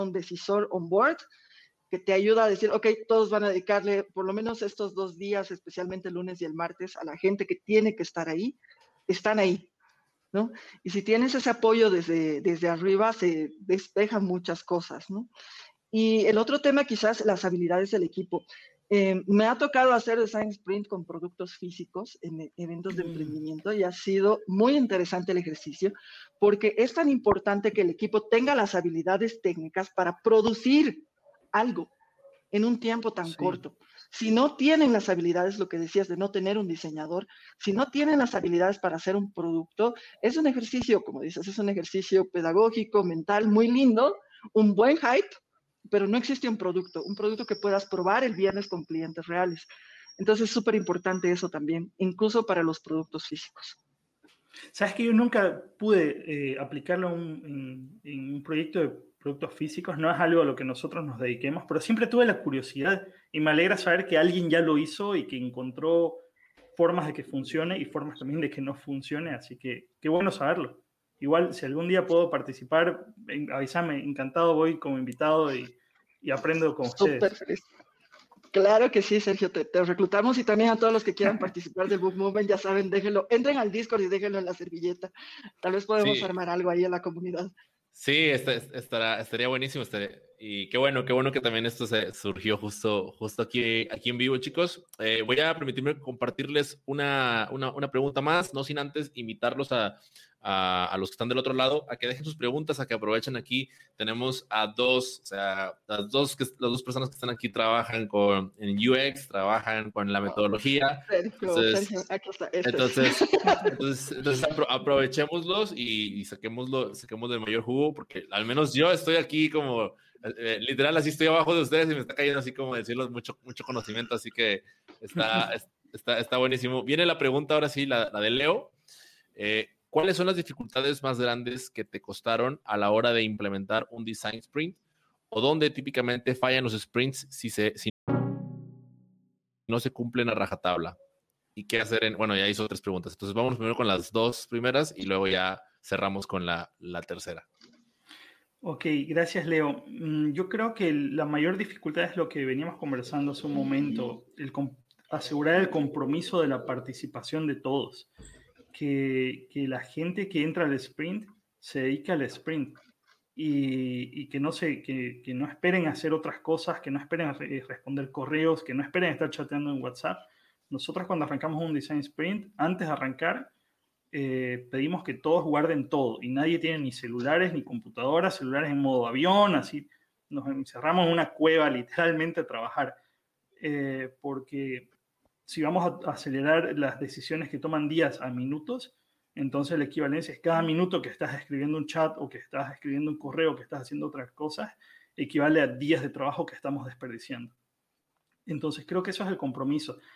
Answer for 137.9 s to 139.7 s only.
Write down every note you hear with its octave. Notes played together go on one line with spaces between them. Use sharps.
B2 D#3 F#3 G3 C#4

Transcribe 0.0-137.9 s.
un decisor on board que te ayuda a decir, ok, todos van a dedicarle por lo menos estos dos días, especialmente el lunes y el martes, a la gente que tiene que estar ahí están ahí, ¿no? Y si tienes ese apoyo desde, desde arriba, se despejan muchas cosas, ¿no? Y el otro tema quizás las habilidades del equipo. Eh, me ha tocado hacer design sprint con productos físicos en eventos de mm. emprendimiento y ha sido muy interesante el ejercicio porque es tan importante que el equipo tenga las habilidades técnicas para producir algo en un tiempo tan corto si no tienen las habilidades, lo que decías de no tener un diseñador, si no tienen las habilidades para hacer un producto, es un ejercicio, como dices, es un ejercicio pedagógico, mental, muy lindo, un buen hype, pero no existe un producto, un producto que puedas probar el viernes con clientes reales. Entonces es súper importante eso también, incluso para los productos físicos. Sabes que yo nunca pude eh, aplicarlo en, en, un proyecto de productos físicos, no es algo a lo que nosotros nos dediquemos, pero siempre tuve la curiosidad y me alegra saber que alguien ya lo hizo y que encontró formas de que funcione y formas también de que no funcione, así que qué bueno saberlo. Igual, si algún día puedo participar, avísame, encantado voy como invitado y, y aprendo con ustedes. Claro que sí, Sergio, te, reclutamos y también a todos los que quieran participar del Book Movement, ya saben, déjenlo, entren al Discord y déjenlo en la servilleta. Tal vez podemos armar algo ahí en la comunidad. Sí, estará, estaría buenísimo. Y qué bueno, qué bueno que también esto se surgió justo, justo aquí, aquí en vivo, chicos. Eh, voy a permitirme compartirles una, una, una, pregunta más, no sin antes invitarlos a, a, los que están del otro lado a que dejen sus preguntas, a que aprovechen aquí. Tenemos a dos, o sea, las dos, que, las dos personas que están aquí trabajan con, en UX, trabajan con la metodología. entonces, entonces, entonces, aprovechémoslos y, saquémoslo, saquemos del mayor jugo, porque al menos yo estoy aquí como eh, literal, así estoy abajo de ustedes y me está cayendo así como decirlos mucho, mucho conocimiento, así que está, está, está buenísimo. Viene la pregunta ahora sí, la, la de Leo. Eh, ¿Cuáles son las dificultades más grandes que te costaron a la hora de implementar un design sprint? ¿O dónde típicamente fallan los sprints si, se, si